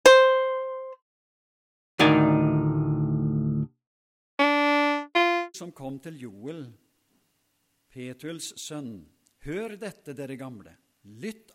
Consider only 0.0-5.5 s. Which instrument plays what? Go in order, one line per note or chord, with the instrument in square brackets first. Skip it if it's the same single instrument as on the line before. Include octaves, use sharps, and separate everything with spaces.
[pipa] C5
[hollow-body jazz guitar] D2 A2 D#3 D#4 D5 G#5
[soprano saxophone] D4
F4